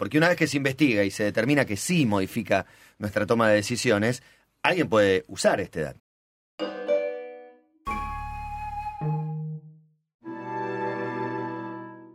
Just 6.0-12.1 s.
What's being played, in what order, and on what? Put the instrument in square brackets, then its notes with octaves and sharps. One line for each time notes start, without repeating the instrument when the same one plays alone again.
[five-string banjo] G3 B3 C5 [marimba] D#4
[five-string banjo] B3 D5
[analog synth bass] D1 [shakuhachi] G#5 [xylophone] C#6 D7
[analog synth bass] D#3
[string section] B2 G3 A5 [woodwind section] D#4 E4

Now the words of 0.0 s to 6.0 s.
Porque una vez que se investiga y se determina que sí modifica nuestra toma de decisiones, alguien puede usar este dato.